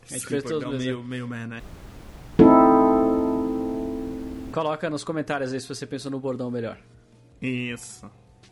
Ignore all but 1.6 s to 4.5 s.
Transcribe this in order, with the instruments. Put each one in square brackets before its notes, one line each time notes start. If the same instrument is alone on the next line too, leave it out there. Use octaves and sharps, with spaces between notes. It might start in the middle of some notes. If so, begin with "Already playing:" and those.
[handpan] A3 C4 D#4 E4 A4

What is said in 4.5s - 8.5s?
Coloca nos comentários aí se você pensou no bordão melhor. Isso.